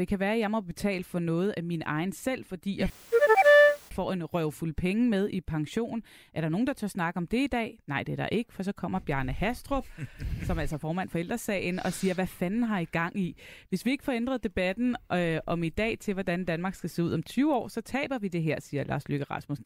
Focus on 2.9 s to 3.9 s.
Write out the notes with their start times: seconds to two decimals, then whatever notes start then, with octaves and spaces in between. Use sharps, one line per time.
3.12 A#4
3.20 D5
3.28 A4
3.36 G5
3.44 D5